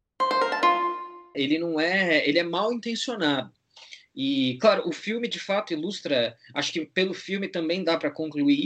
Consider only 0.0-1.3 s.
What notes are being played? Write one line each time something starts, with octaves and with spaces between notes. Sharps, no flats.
C5
C5
A#4
A5
F4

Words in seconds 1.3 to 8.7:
Ele não é. Ele é mal intencionado. E, claro, o filme de fato ilustra, acho que pelo filme também dá para concluir